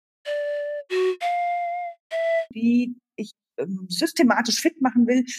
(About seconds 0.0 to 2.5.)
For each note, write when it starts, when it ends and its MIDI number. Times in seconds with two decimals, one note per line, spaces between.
0.26 0.80 74
0.90 1.10 66
1.21 1.88 77
2.11 2.39 76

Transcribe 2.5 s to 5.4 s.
die ich ähm, systematisch fit machen will.